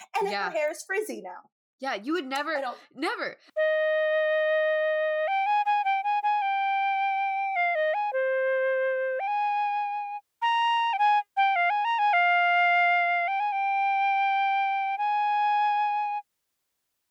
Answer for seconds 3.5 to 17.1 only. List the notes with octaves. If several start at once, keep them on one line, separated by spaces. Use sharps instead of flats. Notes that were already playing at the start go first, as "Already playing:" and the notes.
D#5
G5
G#5
G#5
G5
G#5
G#5
G5
F5
D#5
G#5
C5
G5
G#5
A#5
G5
G#5
G5
F5
G#5
A#5
G#5
F5
G5
G#5
G5
G#5